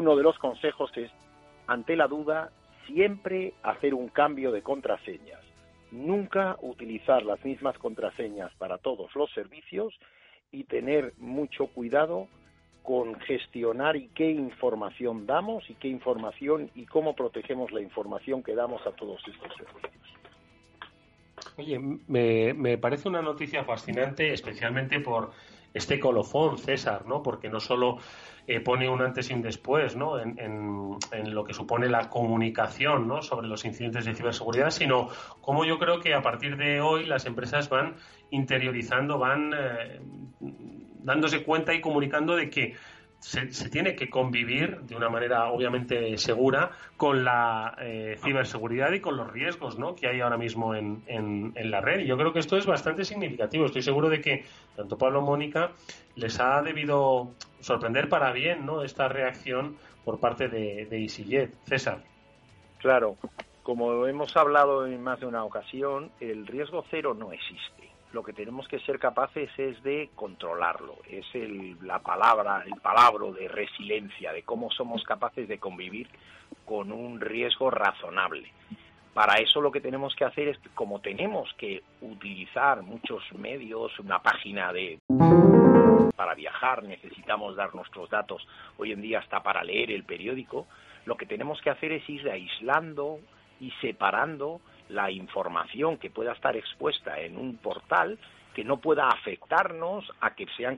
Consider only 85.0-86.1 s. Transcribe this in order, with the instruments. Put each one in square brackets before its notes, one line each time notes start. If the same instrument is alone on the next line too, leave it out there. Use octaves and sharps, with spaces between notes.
[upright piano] C3
E3
F3
G3
A#3
C4
A#3
A3